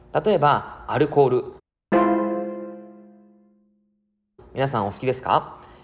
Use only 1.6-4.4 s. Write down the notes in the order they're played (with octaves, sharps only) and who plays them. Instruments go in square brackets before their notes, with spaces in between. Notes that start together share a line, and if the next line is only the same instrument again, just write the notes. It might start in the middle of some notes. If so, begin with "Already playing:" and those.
[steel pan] G#3 E4 F4 C5